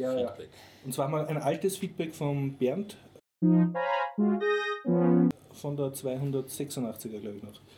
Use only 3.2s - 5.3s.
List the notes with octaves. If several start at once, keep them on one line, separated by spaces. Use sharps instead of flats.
F3 D#4
C5 C#5 F5 G#5 A#5 B5
G#3 F4 F#4
G#4 D#6 G6 A#6
F3 B3 C#4